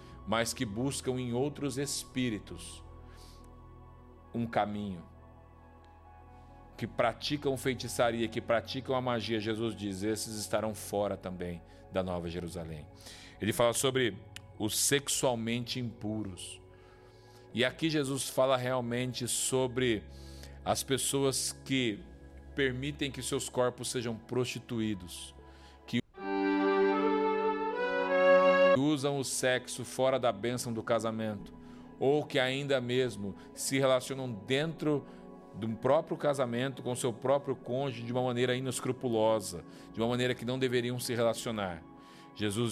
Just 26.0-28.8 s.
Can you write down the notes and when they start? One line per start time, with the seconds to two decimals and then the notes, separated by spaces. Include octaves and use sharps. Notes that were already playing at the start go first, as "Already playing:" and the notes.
26.19 G3 D4 G4
26.96 A4
27.74 F#3 C#4 B4
28.12 C#5